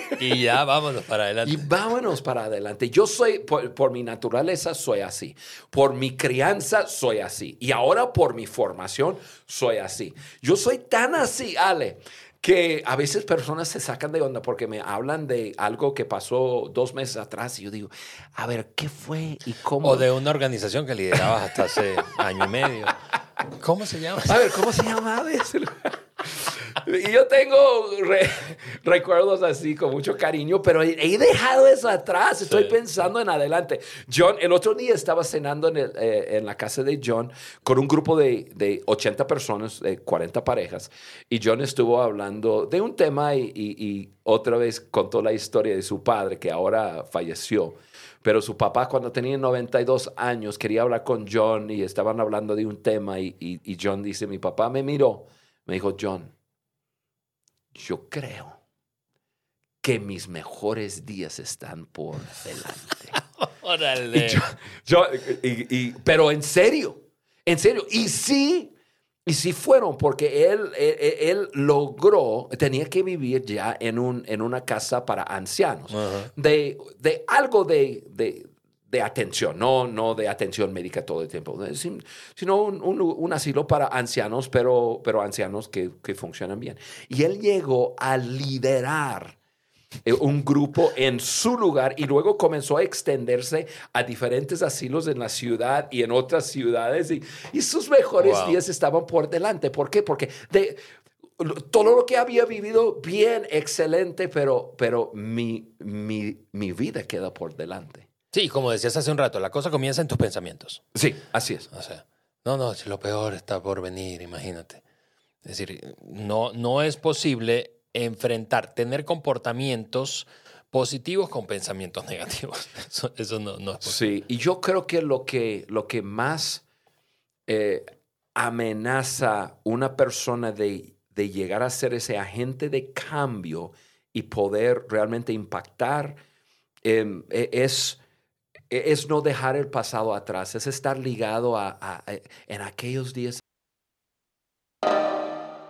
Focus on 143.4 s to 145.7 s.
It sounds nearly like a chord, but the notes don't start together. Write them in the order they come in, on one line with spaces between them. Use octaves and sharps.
D#3 F3 G3